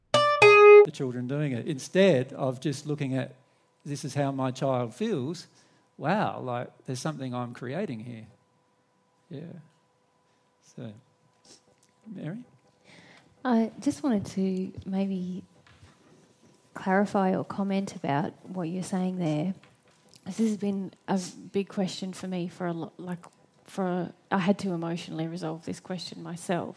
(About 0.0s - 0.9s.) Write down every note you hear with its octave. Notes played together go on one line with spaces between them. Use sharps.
D5
G#4